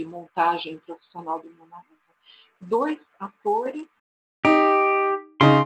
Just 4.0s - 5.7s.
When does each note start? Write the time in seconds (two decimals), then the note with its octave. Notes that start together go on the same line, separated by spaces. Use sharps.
4.45 D#4 G4
5.41 C#3 D#4 C6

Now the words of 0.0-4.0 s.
montagem profissional do Mão na Luva. Dois atores